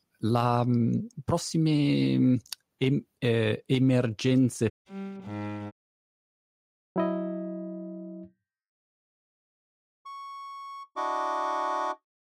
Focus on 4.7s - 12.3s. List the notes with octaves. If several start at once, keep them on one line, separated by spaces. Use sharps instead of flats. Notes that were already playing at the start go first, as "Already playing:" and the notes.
G3
G#2
F#3 E4 D#5
C#6
D4 E4 F#4 D#5 C#6 D6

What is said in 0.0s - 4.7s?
La mh, mm, prossime em, eh, emergenze